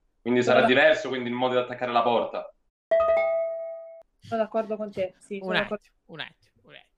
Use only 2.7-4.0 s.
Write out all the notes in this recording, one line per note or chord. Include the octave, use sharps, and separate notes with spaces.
E5
D#6
E5
G5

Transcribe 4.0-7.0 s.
Sono d'accordo con te, sì, sono Un d'accordo. attimo, un attimo, un attimo.